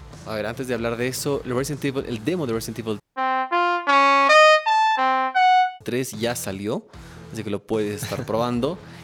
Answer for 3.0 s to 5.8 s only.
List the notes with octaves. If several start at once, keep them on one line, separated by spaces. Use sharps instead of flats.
C4
F4
C#4
D#5
A5
C4
F#5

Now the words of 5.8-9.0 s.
3 ya salió, así que lo puedes estar probando.